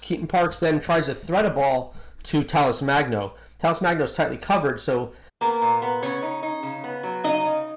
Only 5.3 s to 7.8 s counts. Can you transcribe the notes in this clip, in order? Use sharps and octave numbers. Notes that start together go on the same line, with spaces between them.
A#3 B3 A#4
A#2
B3
C#3 C#4 C#5
D#4
D#4
C#3
B3
F#3
C#3 D#4 D#5
C#3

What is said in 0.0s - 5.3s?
Keaton Parks then tries to thread a ball to Talles Magno. Talles Magno is tightly covered, so